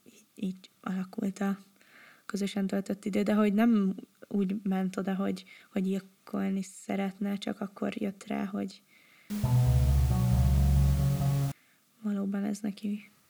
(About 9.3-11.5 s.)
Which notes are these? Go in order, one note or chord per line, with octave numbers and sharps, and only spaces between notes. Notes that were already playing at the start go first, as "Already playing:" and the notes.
Already playing: G#3
B2
C#2
B2
B2 F#3
C#2
C#2
C#3
C#3
C#3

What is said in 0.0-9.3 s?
így alakult a közösen töltött idő, de hogy nem úgy ment oda, hogy, hogy gyilkolni szeretne, csak akkor jött rá, hogy